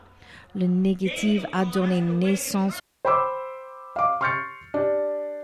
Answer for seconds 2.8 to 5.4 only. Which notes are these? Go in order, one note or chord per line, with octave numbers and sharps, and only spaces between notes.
C5 G5 B5 C6 D6 E6
F5 D6
C6 C#6 F6 G6 A6 C#7
D4 G4